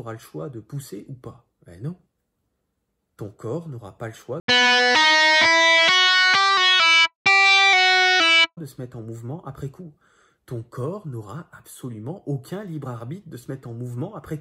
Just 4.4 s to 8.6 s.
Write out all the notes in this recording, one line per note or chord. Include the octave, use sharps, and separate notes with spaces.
B3
D#4
E4
F#4
G4
F#4
E4
G4
F#4
E4